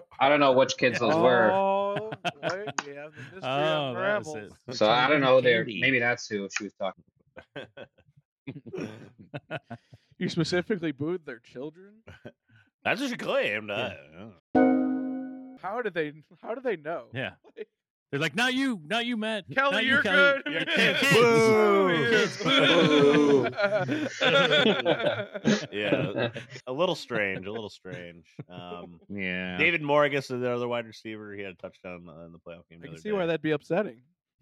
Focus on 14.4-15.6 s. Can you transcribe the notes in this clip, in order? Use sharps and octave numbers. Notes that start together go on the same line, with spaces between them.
C4 D#4 A#4 D#5 F#5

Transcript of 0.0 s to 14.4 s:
I don't know which kids those were. Oh, wait, we have the mystery Oh, that was unraveled. it. So I don't know. There, maybe that's who she was talking. You specifically booed their children. That's what she claimed. Yeah. I don't.